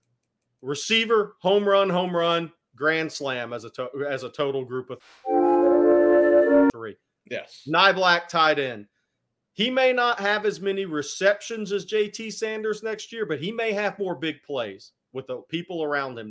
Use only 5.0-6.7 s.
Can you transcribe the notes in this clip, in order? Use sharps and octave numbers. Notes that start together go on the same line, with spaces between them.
D4 F4 A4 C5 G5
G#5
C#5
D5
D5
C#4 F#4 A#4